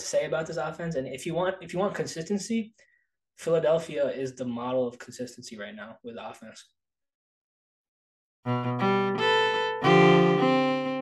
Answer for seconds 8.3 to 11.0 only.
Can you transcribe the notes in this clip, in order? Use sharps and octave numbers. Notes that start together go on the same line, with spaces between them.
B2
G3
A4 B4
D3 F3 G4
C4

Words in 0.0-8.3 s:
to say about this offense. And if you want if you want consistency, Philadelphia is the model of consistency right now with offense.